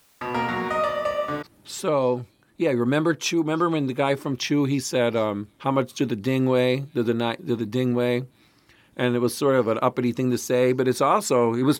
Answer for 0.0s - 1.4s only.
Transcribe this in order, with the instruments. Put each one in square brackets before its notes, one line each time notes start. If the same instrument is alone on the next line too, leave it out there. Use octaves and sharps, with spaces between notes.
[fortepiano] B2
A#3
F#3
D#5
D5
D5
D3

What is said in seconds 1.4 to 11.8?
So yeah, remember Chu? Remember when the guy from Chu he said, um, "How much do the ding weigh? Do the did the ding weigh?" And it was sort of an uppity thing to say, but it's also he was